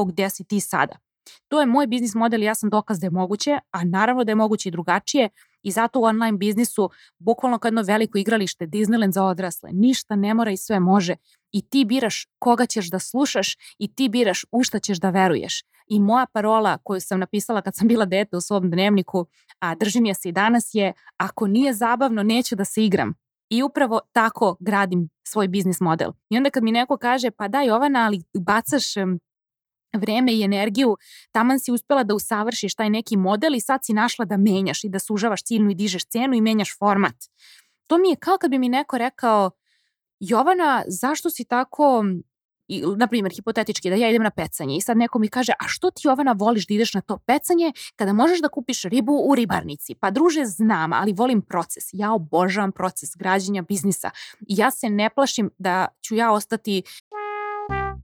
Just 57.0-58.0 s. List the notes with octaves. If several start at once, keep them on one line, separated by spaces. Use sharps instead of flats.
G#4
C2 G4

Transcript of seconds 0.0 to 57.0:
gde si ti sada. To je moj biznis model i ja sam dokaz da je moguće, a naravno da je moguće i drugačije i zato u online biznisu bukvalno kao jedno veliko igralište Disneyland za odrasle. Ništa ne mora i sve može. I ti biraš koga ćeš da slušaš i ti biraš u šta ćeš da veruješ. I moja parola koju sam napisala kad sam bila dete u svom dnevniku, a držim je se i danas je ako nije zabavno neću da se igram. I upravo tako gradim svoj biznis model. I onda kad mi neko kaže pa da Jovana, ali bacaš vreme i energiju, taman si uspela da usavršiš taj neki model i sad si našla da menjaš i da sužavaš ciljnu i dižeš cenu i menjaš format. To mi je kao kad bi mi neko rekao Jovana, zašto si tako i, na primjer, hipotetički, da ja idem na pecanje i sad neko mi kaže, a što ti Jovana voliš da ideš na to pecanje kada možeš da kupiš ribu u ribarnici? Pa druže, znam, ali volim proces. Ja obožavam proces građenja biznisa i ja se ne plašim da ću ja ostati,